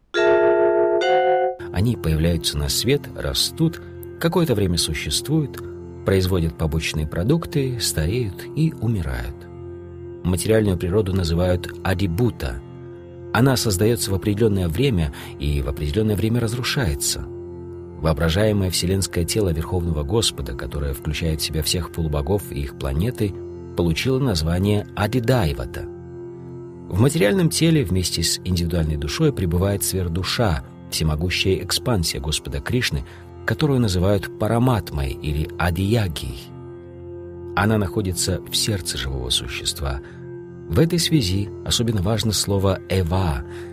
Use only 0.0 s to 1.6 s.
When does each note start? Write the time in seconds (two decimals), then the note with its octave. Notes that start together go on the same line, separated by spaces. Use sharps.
0.14 F4 G#4 A#4 E5 A5
1.01 F#4 C5 F5 F#5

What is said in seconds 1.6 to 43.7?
Они появляются на свет, растут, какое-то время существуют, производят побочные продукты, стареют и умирают. Материальную природу называют адибута. Она создается в определенное время и в определенное время разрушается. Воображаемое вселенское тело Верховного Господа, которое включает в себя всех полубогов и их планеты, получило название Адидайвата. В материальном теле вместе с индивидуальной душой пребывает сверхдуша, всемогущая экспансия Господа Кришны, которую называют Параматмой или Адиягией. Она находится в сердце живого существа. В этой связи особенно важно слово «эва».